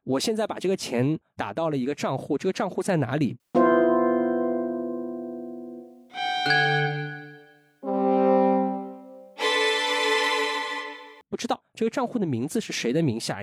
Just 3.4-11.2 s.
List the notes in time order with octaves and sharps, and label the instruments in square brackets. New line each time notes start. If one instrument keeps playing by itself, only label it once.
[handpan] B3 E4 F4 C5
[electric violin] F#5 G5
[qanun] D3 [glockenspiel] F#6 G#6
[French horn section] G3 C4
[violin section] D4 A4 B4 C6 A6 B6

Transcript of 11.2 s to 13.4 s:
不知道。这个账户的名字是谁的名下？